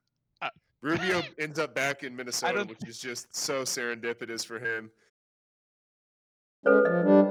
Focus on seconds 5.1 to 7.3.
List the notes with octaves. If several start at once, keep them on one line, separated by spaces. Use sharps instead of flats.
G#3 C#4 A4 B4 C#5
F3 D#5
G3 D4